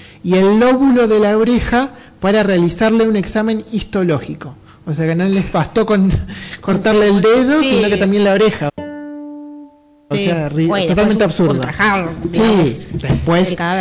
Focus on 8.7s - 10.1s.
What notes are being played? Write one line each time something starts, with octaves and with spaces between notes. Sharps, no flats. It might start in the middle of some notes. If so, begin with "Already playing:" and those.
D4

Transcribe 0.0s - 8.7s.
y el lóbulo de la oreja para realizarle un examen histológico. O sea que no les bastó con cortarle el dedo, sino que también la oreja.